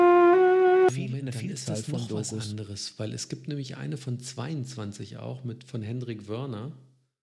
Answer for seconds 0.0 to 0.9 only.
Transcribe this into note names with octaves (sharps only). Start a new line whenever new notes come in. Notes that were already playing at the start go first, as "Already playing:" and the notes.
Already playing: F4
F#4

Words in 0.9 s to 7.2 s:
viel, Moment, eine dann ist Vielzahl das von noch was Dokus. anderes, weil es gibt nämlich eine von 22 auch mit von Hendrik Wörner,